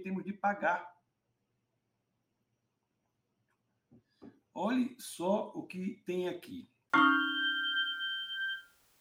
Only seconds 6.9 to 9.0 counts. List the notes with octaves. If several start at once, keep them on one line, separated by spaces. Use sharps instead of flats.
C#4 D#4 C#6 D#6 F6 G6